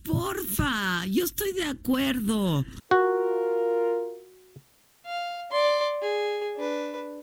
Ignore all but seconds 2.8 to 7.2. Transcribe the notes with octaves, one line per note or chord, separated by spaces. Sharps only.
F4 F#4 A#4
F5
D5 C6
G#4
D4 B4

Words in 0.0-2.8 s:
porfa. Yo estoy de acuerdo.